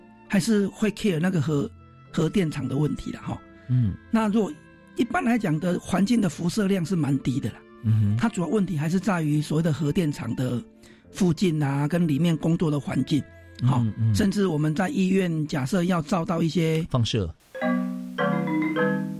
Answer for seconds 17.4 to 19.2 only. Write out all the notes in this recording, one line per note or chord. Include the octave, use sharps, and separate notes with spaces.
C5
F#3 B3 D#5
D#3 F#3 A3 C4 B4
E4
D#4
E4
D#3 G3 C4 B4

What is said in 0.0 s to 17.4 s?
还是会 care 那个核 核电厂的问题了哈。嗯。那如果一般来讲的环境的辐射量是蛮低的啦，嗯它主要问题还是在于所谓的核电厂的附近啊，跟里面工作的环境。好、嗯嗯。甚至我们在医院假设要照到一些放射。